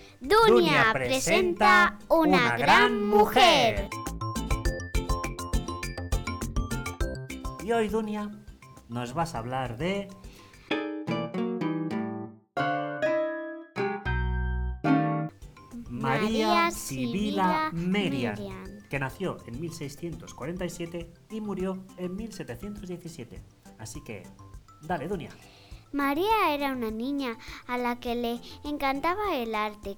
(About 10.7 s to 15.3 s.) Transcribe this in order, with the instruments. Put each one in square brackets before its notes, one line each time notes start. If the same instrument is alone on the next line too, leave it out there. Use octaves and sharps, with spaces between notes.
[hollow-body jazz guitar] D#4 G#4 A4 D5 G#5
B1 E3 A3 A#3 D5
F#3 A#3
E3 G3 D#4
A2 G3
[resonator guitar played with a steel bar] D3 C5 C#5 [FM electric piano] F5 F#6
[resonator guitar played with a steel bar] E4 D#5 [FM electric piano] G#6
[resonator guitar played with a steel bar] F#3 G#3 G4
[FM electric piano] B1 G6 [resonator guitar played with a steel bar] F#3
[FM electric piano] D#3 F5 [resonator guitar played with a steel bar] G3 A3 C#4